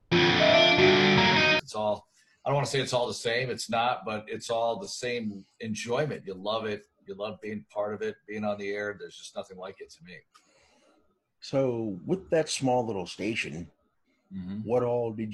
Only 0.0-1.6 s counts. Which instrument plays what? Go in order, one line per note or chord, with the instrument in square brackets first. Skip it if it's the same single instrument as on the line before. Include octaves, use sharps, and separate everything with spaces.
[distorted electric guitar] F2 D3 [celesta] F4
[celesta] D#5 E5
[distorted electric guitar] D4 [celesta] F5
[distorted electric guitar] G2 D3 [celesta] F#4
[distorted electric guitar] F#3 A#3 [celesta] A#5
[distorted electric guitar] D#4